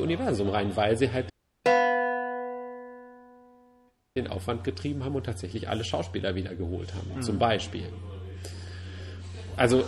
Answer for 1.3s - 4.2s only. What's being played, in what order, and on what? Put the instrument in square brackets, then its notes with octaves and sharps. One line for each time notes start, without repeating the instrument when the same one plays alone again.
[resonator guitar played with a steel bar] B3 [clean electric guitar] B4 F5